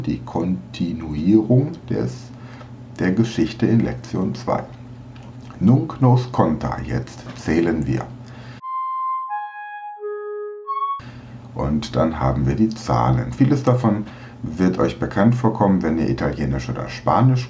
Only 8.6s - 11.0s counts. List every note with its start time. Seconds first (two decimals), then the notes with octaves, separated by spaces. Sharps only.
8.63 C6
9.29 G#5
9.99 G#4
10.67 C#6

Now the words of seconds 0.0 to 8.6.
die Kontinuierung des, der Geschichte in Lektion 2. Nunc nos conta, jetzt zählen wir.